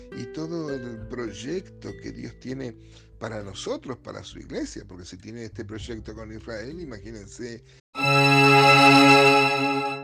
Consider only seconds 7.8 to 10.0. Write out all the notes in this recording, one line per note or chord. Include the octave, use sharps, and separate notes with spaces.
C#3 G#4 E6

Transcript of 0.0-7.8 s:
y todo el proyecto que Dios tiene para nosotros, para su iglesia, porque si tiene este proyecto con Israel, imagínense